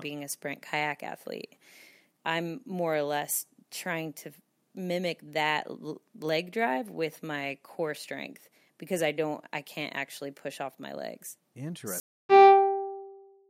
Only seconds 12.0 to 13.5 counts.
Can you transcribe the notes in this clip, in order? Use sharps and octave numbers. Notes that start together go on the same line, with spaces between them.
G4